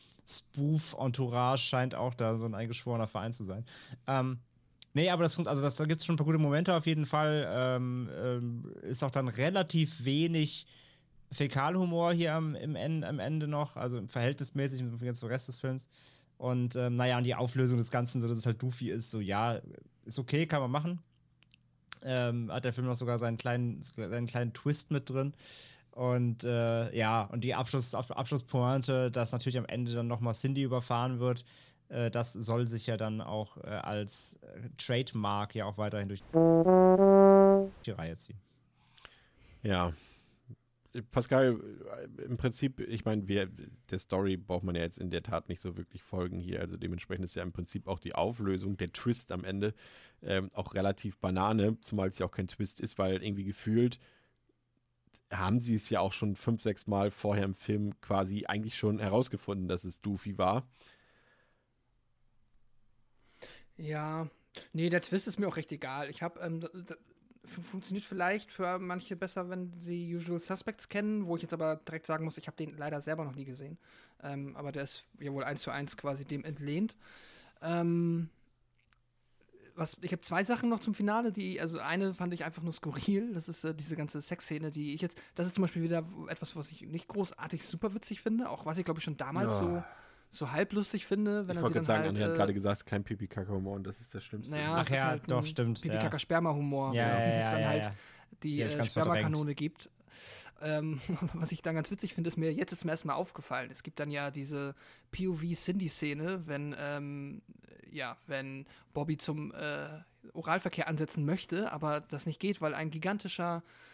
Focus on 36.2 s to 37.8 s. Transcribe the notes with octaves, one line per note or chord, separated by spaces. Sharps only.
E3
F#3
G3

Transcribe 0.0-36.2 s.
Spoof-Entourage scheint auch da so ein eingeschworener Verein zu sein. Ähm, Nee, aber das funkt- also das, da gibt es schon ein paar gute Momente auf jeden Fall. Ähm, ähm, ist auch dann relativ wenig Fäkalhumor hier am, im Ende, am Ende noch, also verhältnismäßig im Vergleich zum Rest des Films. Und ähm, naja, und die Auflösung des Ganzen, so dass es halt Doofy ist, so ja, ist okay, kann man machen. Ähm, hat der Film noch sogar seinen kleinen, seinen kleinen Twist mit drin. Und äh, ja, und die Abschluss, Ab- Abschlusspointe, dass natürlich am Ende dann nochmal Cindy überfahren wird, äh, das soll sich ja dann auch äh, als äh, Trademark ja auch weiterhin durch